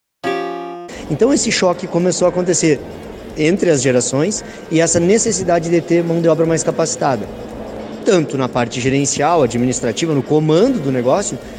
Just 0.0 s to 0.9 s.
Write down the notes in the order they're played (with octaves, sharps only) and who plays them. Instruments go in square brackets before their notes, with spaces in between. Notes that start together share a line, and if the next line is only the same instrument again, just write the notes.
[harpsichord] F3 [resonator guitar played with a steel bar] C#4 G4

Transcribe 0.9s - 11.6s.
Então esse choque começou a acontecer entre as gerações e essa necessidade de ter mão de obra mais capacitada, tanto na parte gerencial, administrativa, no comando do negócio,